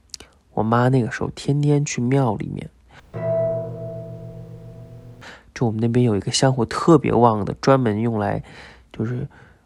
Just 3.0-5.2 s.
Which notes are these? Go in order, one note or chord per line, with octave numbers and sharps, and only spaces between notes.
E1 A#2 B3 E5